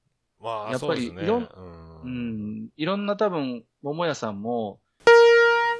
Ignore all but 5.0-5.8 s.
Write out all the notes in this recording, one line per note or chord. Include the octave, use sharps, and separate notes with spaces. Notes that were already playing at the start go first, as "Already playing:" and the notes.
A#4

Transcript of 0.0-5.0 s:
まあ、やっぱり、いろん、うん、うん、いろんな多分、桃屋さんも、